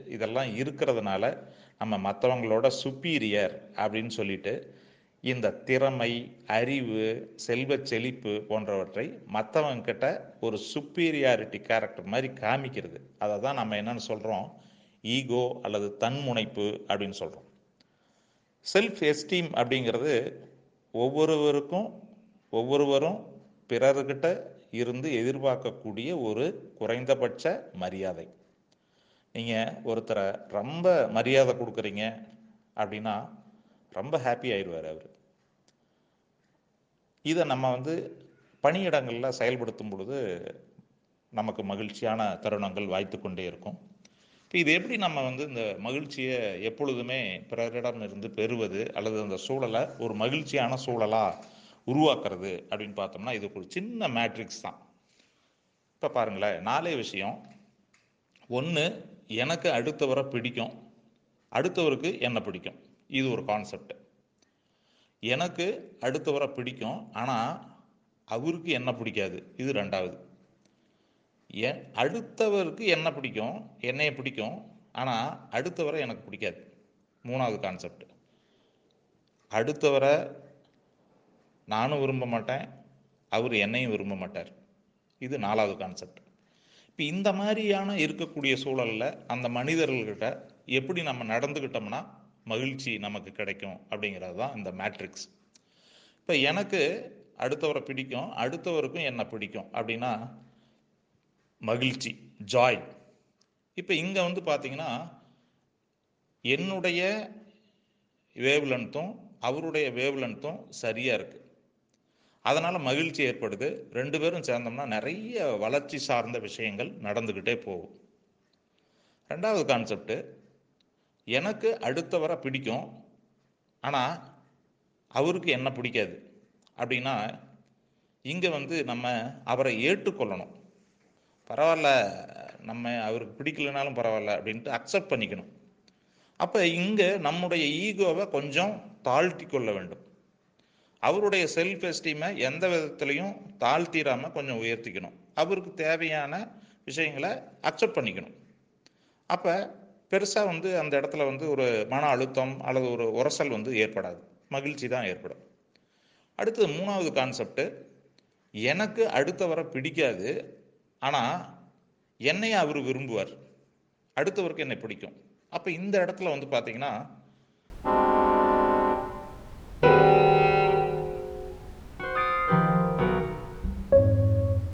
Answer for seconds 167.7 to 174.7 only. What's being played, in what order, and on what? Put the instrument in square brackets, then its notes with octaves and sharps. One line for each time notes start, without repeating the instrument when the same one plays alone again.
[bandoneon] B2 G3 G#3 C4 D4
[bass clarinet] D#3 [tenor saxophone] G3 [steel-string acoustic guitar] C4 F#4 G#4 [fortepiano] B4
[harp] F#4 C5
D#6 F6 A6 C7 D7
D#3 F3 G4 B4 C5
B1 F#4 A#4
[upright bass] G3
[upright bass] F2 G#2 [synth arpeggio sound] C#5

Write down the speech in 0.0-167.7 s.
இதெல்லாம் இருக்கிறதுனால நம்ம மற்றவங்களோட சுப்பீரியர் அப்படின்னு சொல்லிட்டு இந்த திறமை அறிவு செல்வ செழிப்பு போன்றவற்றை மற்றவங்கிட்ட ஒரு சுப்பீரியாரிட்டி கேரக்டர் மாதிரி காமிக்கிறது. அதை தான் நம்ம என்னன்னு சொல்கிறோம் ஈகோ அல்லது தன்முனைப்பு அப்படின்னு சொல்கிறோம் செல்ஃப் எஸ்டீம் அப்படிங்கிறது ஒவ்வொருவருக்கும் ஒவ்வொருவரும் பிறர்கிட்ட இருந்து எதிர்பார்க்கக்கூடிய ஒரு குறைந்தபட்ச மரியாதை. நீங்கள் ஒருத்தரை ரொம்ப மரியாதை கொடுக்குறீங்க அப்படின்னா ரொம்ப ஹாப்பி ஆயிடுவார் அவர். இதை நம்ம வந்து பணியிடங்களில் செயல்படுத்தும் பொழுது நமக்கு மகிழ்ச்சியான தருணங்கள் வாய்த்து கொண்டே இருக்கும். இப்போ இது எப்படி நம்ம வந்து இந்த மகிழ்ச்சியை எப்பொழுதுமே பிறரிடம் இருந்து பெறுவது அல்லது அந்த சூழலை ஒரு மகிழ்ச்சியான சூழலாக உருவாக்குறது அப்படின்னு பார்த்தோம்னா இது ஒரு சின்ன மேட்ரிக்ஸ் தான். இப்போ பாருங்களேன் நாலே விஷயம். ஒன்று எனக்கு அடுத்தவரை பிடிக்கும். அடுத்தவருக்கு என்ன பிடிக்கும். இது ஒரு கான்செப்ட் எனக்கு அடுத்தவரை பிடிக்கும் ஆனால் அவருக்கு என்ன பிடிக்காது. இது ரெண்டாவது. என் அடுத்தவருக்கு என்ன பிடிக்கும் என்னைய பிடிக்கும் ஆனால் அடுத்தவரை எனக்கு பிடிக்காது. மூணாவது கான்செப்ட் அடுத்தவரை நானும் விரும்ப மாட்டேன் அவர் என்னையும் விரும்ப மாட்டார். இது நாலாவது கான்செப்ட் இப்போ இந்த மாதிரியான இருக்கக்கூடிய சூழலில் அந்த மனிதர்கள்கிட்ட எப்படி நம்ம நடந்துக்கிட்டோம்னா மகிழ்ச்சி நமக்கு கிடைக்கும் அப்படிங்கிறது தான் இந்த மேட்ரிக்ஸ் இப்போ எனக்கு அடுத்தவரை பிடிக்கும் அடுத்தவருக்கும் என்ன பிடிக்கும் அப்படின்னா மகிழ்ச்சி ஜாய் இப்போ இங்கே வந்து பார்த்தீங்கன்னா என்னுடைய வேவ்லென்த்தும் அவருடைய வேவ்லென்த்தும் சரியாக இருக்குது அதனால் மகிழ்ச்சி ஏற்படுது. ரெண்டு பேரும் சேர்ந்தோம்னா நிறைய வளர்ச்சி சார்ந்த விஷயங்கள் நடந்துக்கிட்டே போகும். ரெண்டாவது கான்செப்ட்டு எனக்கு அடுத்தவரை பிடிக்கும். ஆனால் அவருக்கு என்ன பிடிக்காது? அப்படின்னா இங்கே வந்து நம்ம அவரை ஏற்றுக்கொள்ளணும். பரவாயில்ல நம்ம அவருக்கு பிடிக்கலனாலும் பரவாயில்ல அப்படின்ட்டு அக்செப்ட் பண்ணிக்கணும். அப்போ இங்கே நம்முடைய ஈகோவை கொஞ்சம் தாழ்த்தி கொள்ள வேண்டும். அவருடைய செல்ஃப் எஸ்டீமை எந்த விதத்துலையும் தாழ்த்திடாமல் கொஞ்சம் உயர்த்திக்கணும். அவருக்கு தேவையான விஷயங்களை அக்செப்ட் பண்ணிக்கணும். அப்போ பெருசாக வந்து அந்த இடத்துல வந்து ஒரு மன அழுத்தம் அல்லது ஒரு உரசல் வந்து ஏற்படாது. மகிழ்ச்சி தான் ஏற்படும். அடுத்தது மூணாவது கான்செப்ட் எனக்கு அடுத்தவரை பிடிக்காது ஆனால் என்னையும் அவர் விரும்புவார். அடுத்தவருக்கு என்னை பிடிக்கும். அப்போ இந்த இடத்துல வந்து பார்த்தீங்கன்னா